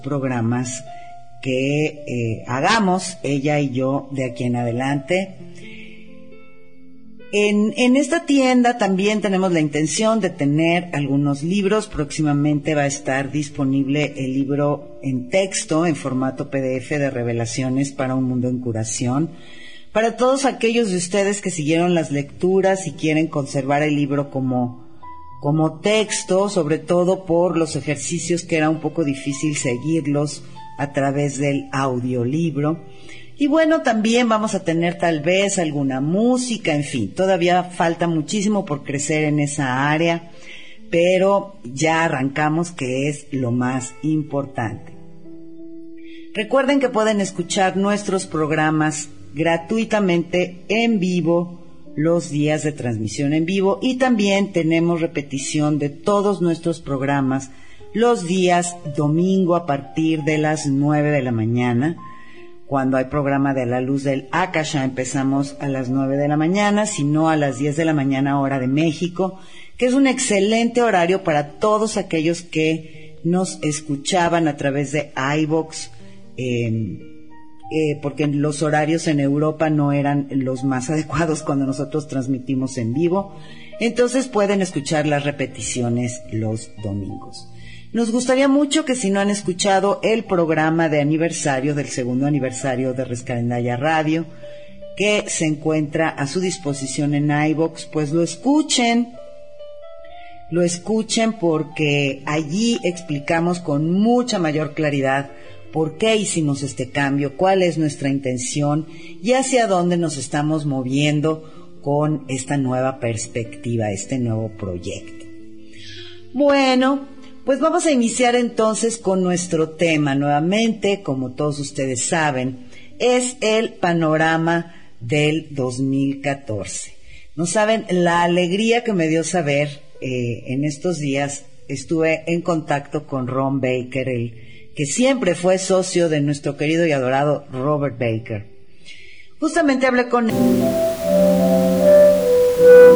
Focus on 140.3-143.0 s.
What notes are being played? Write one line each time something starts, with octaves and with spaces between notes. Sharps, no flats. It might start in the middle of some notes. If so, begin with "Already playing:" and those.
Already playing: E2 B2 G3 C4
E5
F#2 F#3 C4 D5
E5
D5
B4
F#2 E3 B3 B4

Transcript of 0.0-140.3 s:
programas que eh, hagamos ella y yo de aquí en adelante. En, en, esta tienda también tenemos la intención de tener algunos libros. Próximamente va a estar disponible el libro en texto, en formato PDF de revelaciones para un mundo en curación. Para todos aquellos de ustedes que siguieron las lecturas y quieren conservar el libro como, como texto, sobre todo por los ejercicios que era un poco difícil seguirlos a través del audiolibro. Y bueno, también vamos a tener tal vez alguna música, en fin, todavía falta muchísimo por crecer en esa área, pero ya arrancamos que es lo más importante. Recuerden que pueden escuchar nuestros programas gratuitamente en vivo los días de transmisión en vivo y también tenemos repetición de todos nuestros programas los días domingo a partir de las 9 de la mañana. Cuando hay programa de la luz del Akasha empezamos a las 9 de la mañana, sino a las 10 de la mañana hora de México, que es un excelente horario para todos aquellos que nos escuchaban a través de iVox, eh, eh, porque los horarios en Europa no eran los más adecuados cuando nosotros transmitimos en vivo. Entonces pueden escuchar las repeticiones los domingos. Nos gustaría mucho que si no han escuchado el programa de aniversario del segundo aniversario de Rescarendaya Radio, que se encuentra a su disposición en iBox, pues lo escuchen. Lo escuchen porque allí explicamos con mucha mayor claridad por qué hicimos este cambio, cuál es nuestra intención y hacia dónde nos estamos moviendo con esta nueva perspectiva, este nuevo proyecto. Bueno, pues vamos a iniciar entonces con nuestro tema nuevamente, como todos ustedes saben, es el panorama del 2014. No saben la alegría que me dio saber eh, en estos días. Estuve en contacto con Ron Baker, el que siempre fue socio de nuestro querido y adorado Robert Baker. Justamente hablé con